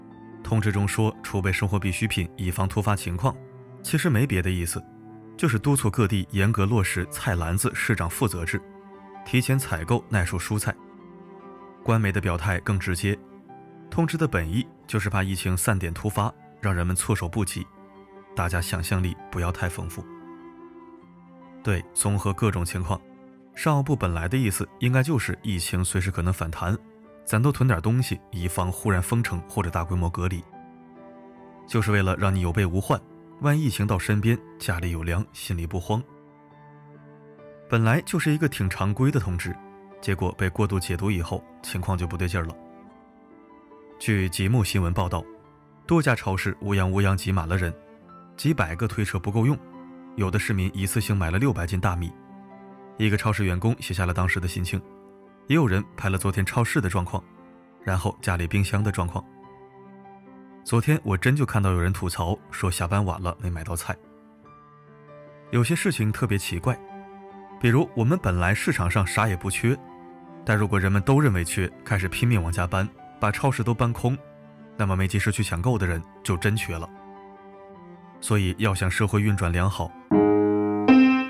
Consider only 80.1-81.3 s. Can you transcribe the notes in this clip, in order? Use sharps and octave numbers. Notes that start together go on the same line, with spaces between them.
G#2 G#3
C4